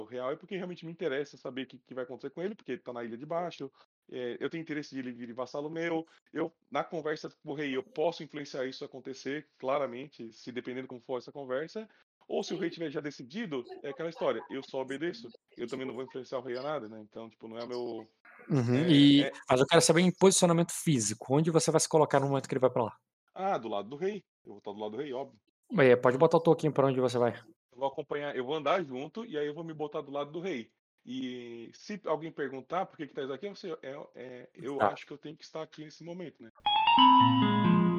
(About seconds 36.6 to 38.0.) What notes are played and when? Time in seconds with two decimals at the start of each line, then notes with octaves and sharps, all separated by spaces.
36.66 G#5
36.76 A5
36.87 A#5
36.98 C4 B5
37.20 A#2
37.42 G#3
37.64 F3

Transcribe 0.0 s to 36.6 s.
Real é porque realmente me interessa saber o que, que vai acontecer com ele, porque ele tá na Ilha de Baixo. É, eu tenho interesse de ele vir vassalo meu. Eu, na conversa com o rei, eu posso influenciar isso acontecer, claramente, se dependendo como for essa conversa. Ou se o rei tiver já decidido, é aquela história, eu só obedeço. Eu também não vou influenciar o rei a nada, né? Então, tipo, não é meu. Uhum, É, e, é- Mas eu quero saber em posicionamento físico, onde você vai se colocar no momento que ele vai pra lá. Ah, do lado do rei. Eu vou estar do lado do rei, óbvio. É, pode botar o toquinho pra onde você vai. Eu vou acompanhar, eu vou andar junto e aí eu vou me botar do lado do rei. E se alguém perguntar por que que tá aqui, você, é, é, eu Tá. acho que eu tenho que estar aqui nesse momento, né?